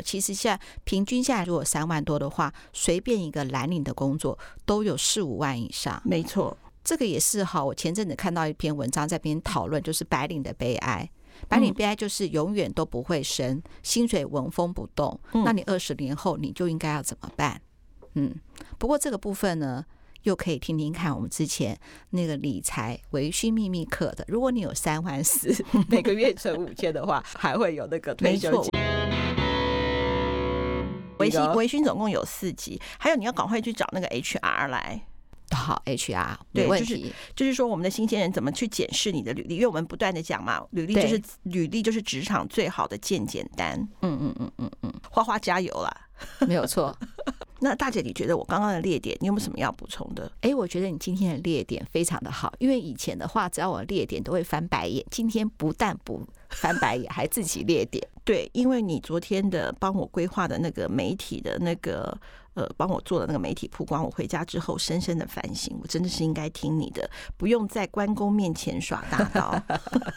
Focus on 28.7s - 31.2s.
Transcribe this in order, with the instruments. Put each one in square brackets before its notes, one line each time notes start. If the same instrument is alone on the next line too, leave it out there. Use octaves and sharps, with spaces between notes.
[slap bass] E2 C3 [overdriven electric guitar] G#3
[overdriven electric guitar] F3 B3
[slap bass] C#2 A2 [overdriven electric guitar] F#3 B4